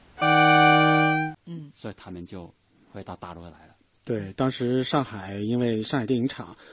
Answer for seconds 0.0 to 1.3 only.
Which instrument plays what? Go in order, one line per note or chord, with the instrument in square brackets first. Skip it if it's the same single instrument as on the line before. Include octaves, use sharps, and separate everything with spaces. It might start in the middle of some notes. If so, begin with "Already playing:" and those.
[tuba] D#3 [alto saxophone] D5 [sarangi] F#5 [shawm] G5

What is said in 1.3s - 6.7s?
嗯，所以他们就回到大陆来了。对，当时上海因为上海电影厂，